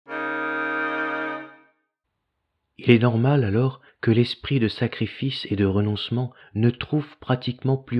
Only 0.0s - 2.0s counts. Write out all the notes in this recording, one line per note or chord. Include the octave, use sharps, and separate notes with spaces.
C#3 A#3 D#4